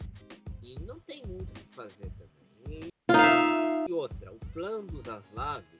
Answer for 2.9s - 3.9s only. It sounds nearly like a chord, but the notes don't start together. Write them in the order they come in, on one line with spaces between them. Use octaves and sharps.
F4 D#4 F5 E5